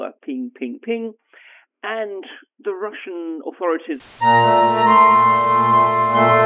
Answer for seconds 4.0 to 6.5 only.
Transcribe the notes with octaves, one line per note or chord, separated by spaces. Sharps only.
A#2 A#5
A3
A3
A#5
A3 C6
A#2
A3
A#2
A3
A#2
A3 C6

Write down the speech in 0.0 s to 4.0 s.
a ping, ping, ping. And the Russian authorities,